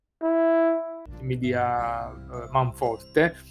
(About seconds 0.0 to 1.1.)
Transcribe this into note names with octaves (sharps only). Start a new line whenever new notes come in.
E4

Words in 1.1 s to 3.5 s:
mi dia eh, manforte,